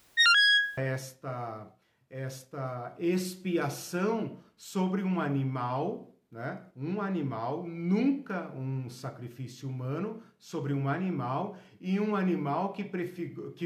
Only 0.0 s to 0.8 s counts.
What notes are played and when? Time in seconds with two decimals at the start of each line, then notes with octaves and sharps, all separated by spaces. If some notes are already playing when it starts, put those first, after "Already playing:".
0.17 A#6
0.26 F6
0.34 G#6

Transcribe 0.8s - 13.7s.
esta, esta expiação sobre um animal, né? um animal, nunca um sacrifício humano, sobre um animal, e um animal que, que